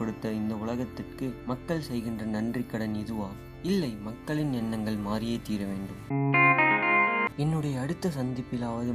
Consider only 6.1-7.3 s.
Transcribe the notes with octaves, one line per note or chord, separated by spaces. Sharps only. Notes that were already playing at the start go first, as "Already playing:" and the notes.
Already playing: C#3
C4 F4
D#4
G#3
F4
A#3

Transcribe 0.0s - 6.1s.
கொடுத்த இந்த உலகத்திற்கு மக்கள் செய்கின்ற நன்றி கடன் இதுவாகும். இல்லை மக்களின் எண்ணங்கள் மாறியே தீர வேண்டும்.